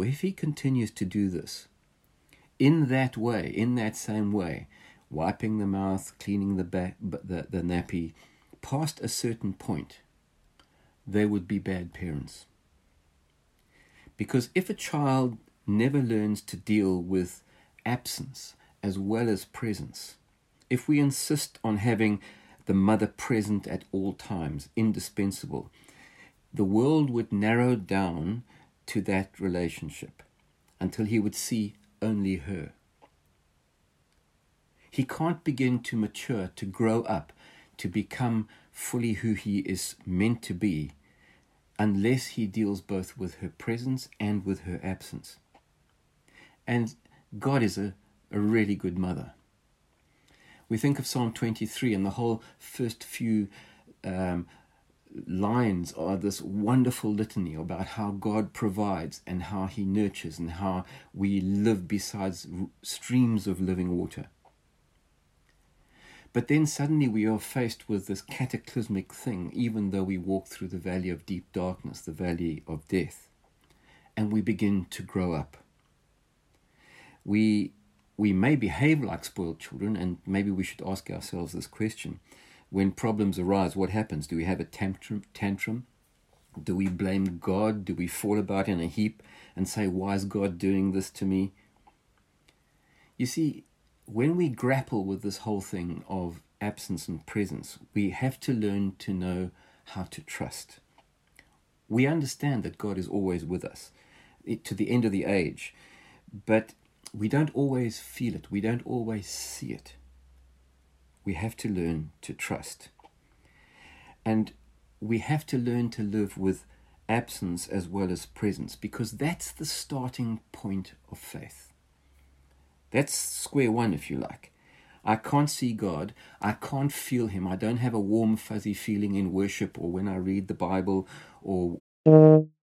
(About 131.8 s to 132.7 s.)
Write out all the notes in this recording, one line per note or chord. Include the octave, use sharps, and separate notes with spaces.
D#3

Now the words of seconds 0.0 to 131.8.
if he continues to do this, in that way, in that same way, wiping the mouth, cleaning the, back, the, the nappy, past a certain point, they would be bad parents. Because if a child never learns to deal with absence, as well as presence. If we insist on having the mother present at all times, indispensable, the world would narrow down to that relationship until he would see only her. He can't begin to mature, to grow up, to become fully who he is meant to be, unless he deals both with her presence and with her absence. And God is a a really good mother. We think of Psalm 23 and the whole first few um, lines are this wonderful litany about how God provides and how He nurtures and how we live beside streams of living water. But then suddenly we are faced with this cataclysmic thing, even though we walk through the valley of deep darkness, the valley of death, and we begin to grow up. We we may behave like spoiled children, and maybe we should ask ourselves this question. When problems arise, what happens? Do we have a tantrum? tantrum? Do we blame God? Do we fall about in a heap and say, Why is God doing this to me? You see, when we grapple with this whole thing of absence and presence, we have to learn to know how to trust. We understand that God is always with us eh, to the end of the age, but we don't always feel it, we don't always see it. We have to learn to trust. And we have to learn to live with absence as well as presence because that's the starting point of faith. That's square one, if you like. I can't see God. I can't feel Him. I don't have a warm, fuzzy feeling in worship or when I read the Bible or